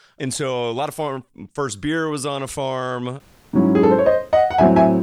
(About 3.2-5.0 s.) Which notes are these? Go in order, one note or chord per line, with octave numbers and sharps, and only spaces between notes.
G#2 F#3 C#4 E4
G#4
A4
C5
C#5
C5 D#5
D#5 F#5
F#5
A2 F#3 C4 E5 G#5
E5 G#5